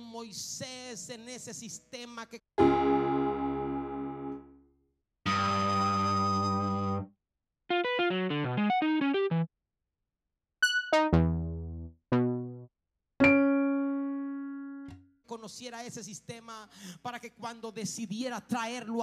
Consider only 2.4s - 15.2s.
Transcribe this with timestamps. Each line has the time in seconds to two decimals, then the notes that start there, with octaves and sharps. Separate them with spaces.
2.58 C#2 F4 G#4
5.26 G2 D#6
7.70 F4
7.84 B4
7.99 F4
8.10 F#3
8.30 D3
8.44 B2
8.57 G#3
8.70 F#5
8.82 D#4
9.01 C#4
9.14 G4
9.31 E3
10.62 F#6
10.92 D#4
11.13 E2
12.12 B2
13.20 C#4 D7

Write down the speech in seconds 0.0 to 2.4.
Moisés en ese sistema que